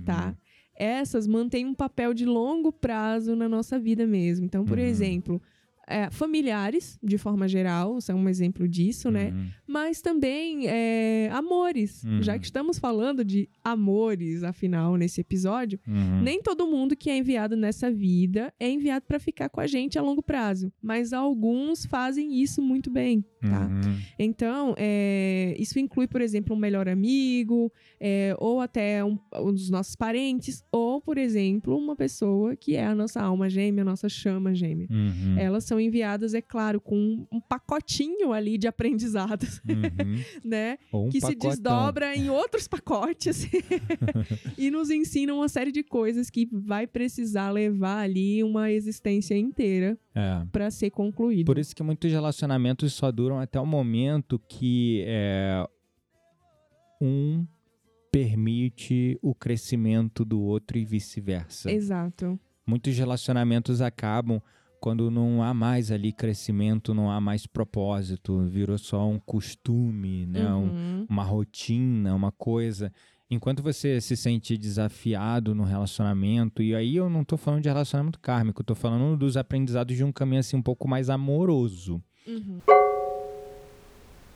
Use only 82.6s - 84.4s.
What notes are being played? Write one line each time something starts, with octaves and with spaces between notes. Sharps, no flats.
G4 G#4 C5 C#5 F#5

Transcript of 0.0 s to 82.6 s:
tá? Essas mantêm um papel de longo prazo na nossa vida mesmo. Então, por Uhum. exemplo, é, familiares, de forma geral, são um exemplo disso, né? Uhum. mas também é, amores. Uhum. Já que estamos falando de amores, afinal, nesse episódio, Uhum. nem todo mundo que é enviado nessa vida é enviado para ficar com a gente a longo prazo, mas alguns fazem isso muito bem, tá? Uhum. Então, é, isso inclui, por exemplo, um melhor amigo, é, ou até um, um dos nossos parentes, ou, por exemplo, uma pessoa que é a nossa alma gêmea, a nossa chama gêmea. Uhum. Elas são enviadas, é claro, com um, um pacotinho ali de aprendizados, Uhum. né? Um que se pacotão. desdobra em outros pacotes e nos ensina uma série de coisas que vai precisar levar ali uma existência inteira É. para ser concluído. Por isso que muitos relacionamentos só duram até o momento que é, um permite o crescimento do outro e vice-versa. Exato. Muitos relacionamentos acabam quando não há mais ali crescimento, não há mais propósito, virou só um costume, né? Um- Uhum. uma rotina, uma coisa. Enquanto você se sente desafiado no relacionamento, e aí eu não tô falando de relacionamento kármico, eu tô falando dos aprendizados de um caminho assim um pouco mais amoroso, Uhum.